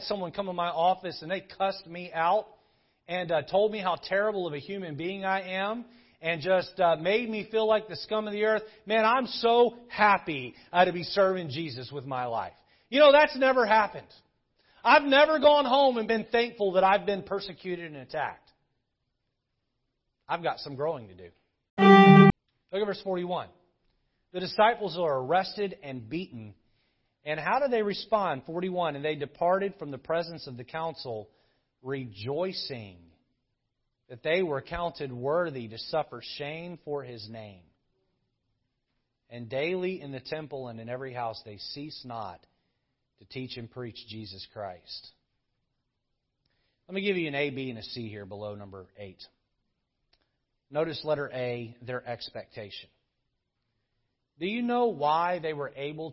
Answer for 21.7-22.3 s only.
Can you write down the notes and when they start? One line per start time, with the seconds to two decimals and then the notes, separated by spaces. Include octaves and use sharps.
21.79 G3 G4
21.92 F#3
22.05 D#3 G3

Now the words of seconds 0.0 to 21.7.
someone come in my office and they cussed me out and uh, told me how terrible of a human being I am and just uh, made me feel like the scum of the earth. Man, I'm so happy uh, to be serving Jesus with my life. You know, that's never happened. I've never gone home and been thankful that I've been persecuted and attacked. I've got some growing to do.